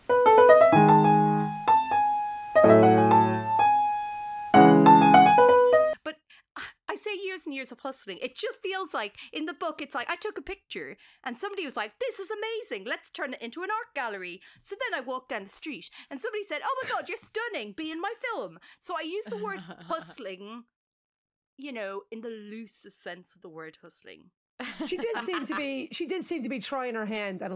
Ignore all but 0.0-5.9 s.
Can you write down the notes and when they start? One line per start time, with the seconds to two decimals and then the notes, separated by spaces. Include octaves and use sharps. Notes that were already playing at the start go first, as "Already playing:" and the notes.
0.09 B4
0.26 A4
0.38 B4
0.49 D#5
0.61 E5
0.72 D#3 G#3 G#5
0.89 A5
1.04 G#5
1.68 A5
1.91 G#5
2.55 D#5
2.63 A2 F#3 A3
2.69 E5
2.83 F#5
2.97 G#5
3.11 A5
3.59 G#5
4.54 C#3 E3 G#3 F#5
4.86 A5
5.01 G#5
5.14 F#5
5.26 G#5
5.38 B4
5.49 B4
5.73 D#5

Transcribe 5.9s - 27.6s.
but I say years and years of hustling. It just feels like in the book, it's like I took a picture and somebody was like, this is amazing. Let's turn it into an art gallery. So then I walked down the street and somebody said, oh my God, you're stunning. Be in my film. So I use the word hustling, you know, in the loosest sense of the word hustling. She did seem to be she did seem to be trying her hand at a